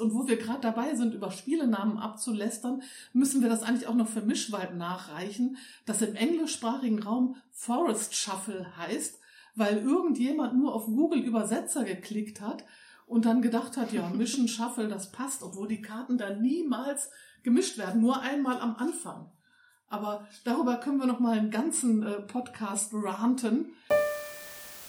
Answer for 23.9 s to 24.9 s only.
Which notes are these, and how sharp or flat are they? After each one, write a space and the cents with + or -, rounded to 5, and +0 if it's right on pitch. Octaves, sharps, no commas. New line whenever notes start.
D5 +15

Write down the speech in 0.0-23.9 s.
Und wo wir gerade dabei sind, über Spielenamen abzulästern, müssen wir das eigentlich auch noch für Mischwald nachreichen, das im englischsprachigen Raum Forest Shuffle heißt, weil irgendjemand nur auf Google Übersetzer geklickt hat und dann gedacht hat, ja, Mischen Shuffle, das passt, obwohl die Karten da niemals gemischt werden, nur einmal am Anfang. Aber darüber können wir noch mal einen ganzen äh, Podcast ranten,